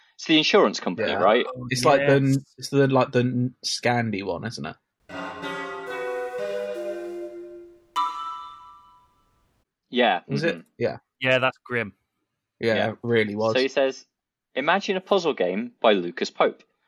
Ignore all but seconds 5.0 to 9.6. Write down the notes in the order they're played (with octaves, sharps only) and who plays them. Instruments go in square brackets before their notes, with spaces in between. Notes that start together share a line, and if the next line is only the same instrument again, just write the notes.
[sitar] F2 G#2 F3
F3 C#4 G4
[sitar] B3 F#4 [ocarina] B4
[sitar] G3
[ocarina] F4
[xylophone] B5 D6 E6